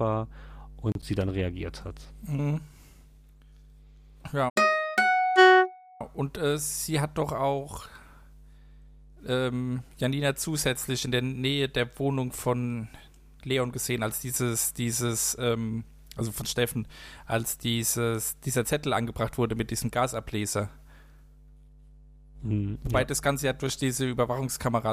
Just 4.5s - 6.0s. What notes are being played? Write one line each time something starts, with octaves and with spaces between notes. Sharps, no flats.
D#5
F#5
F#4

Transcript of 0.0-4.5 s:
war und sie dann reagiert hat. Mhm. Ja,